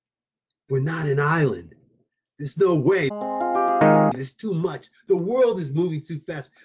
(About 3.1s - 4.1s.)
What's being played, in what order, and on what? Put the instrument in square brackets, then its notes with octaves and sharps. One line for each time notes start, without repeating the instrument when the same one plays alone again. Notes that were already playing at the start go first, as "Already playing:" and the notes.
Already playing: [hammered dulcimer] G#3
C4
F4
G4
G#4
[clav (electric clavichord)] D#3 G#3 D#4 [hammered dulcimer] A#4
[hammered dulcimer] G#4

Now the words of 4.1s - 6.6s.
There's too much. The world is moving too fast.